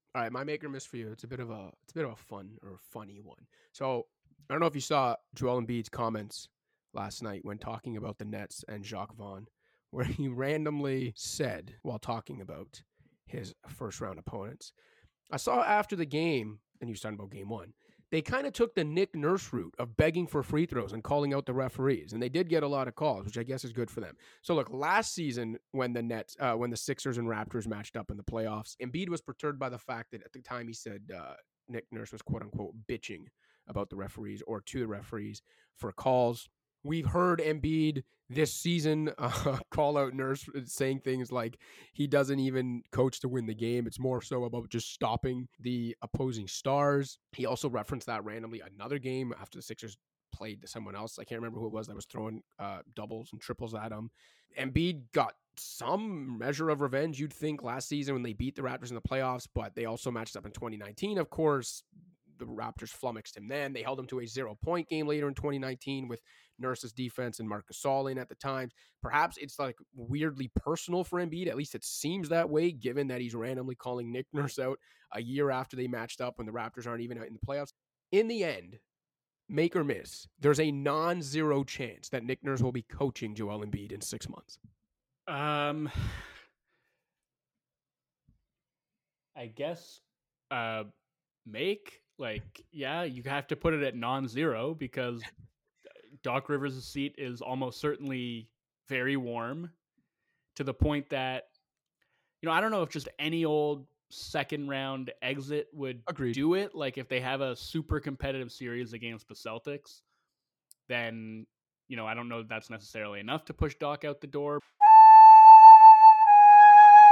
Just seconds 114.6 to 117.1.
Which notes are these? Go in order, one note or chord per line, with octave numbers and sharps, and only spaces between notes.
G#5
A5
G#5